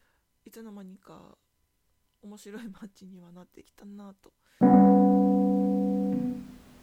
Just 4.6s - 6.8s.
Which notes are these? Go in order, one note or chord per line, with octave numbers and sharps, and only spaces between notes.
G3 B3 C#4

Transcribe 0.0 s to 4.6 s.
いつの間にか面白い街にはなってきたなと